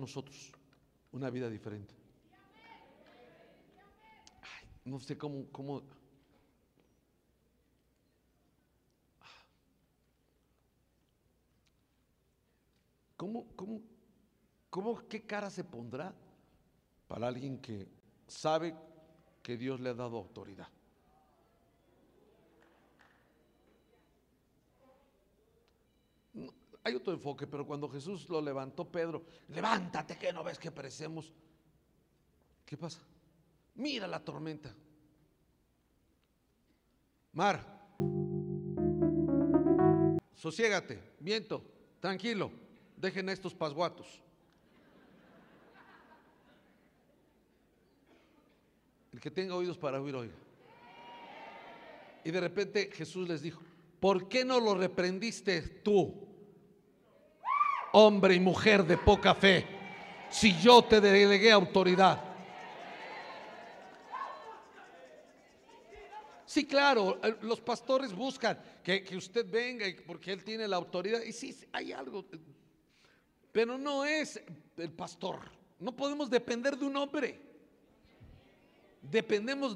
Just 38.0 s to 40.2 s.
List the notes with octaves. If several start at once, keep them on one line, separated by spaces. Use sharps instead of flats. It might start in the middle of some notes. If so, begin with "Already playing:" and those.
Already playing: F#2 D3 G3 F4 G4
D#2 D#3 G#3 D#4 F4
D4 E4
C#4 D#4
D4 E4
D#4 F4
E4 F#4
G2 D#3 G#3 E4 F#4
E4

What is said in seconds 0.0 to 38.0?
nosotros una vida diferente. no sé cómo, cómo ¿Cómo, cómo, cómo, qué cara se pondrá para alguien que sabe que Dios le ha dado autoridad? hay otro enfoque, pero cuando Jesús lo levantó Pedro, levántate que no ves que perecemos. ¿Qué pasa? Mira la tormenta. Mar,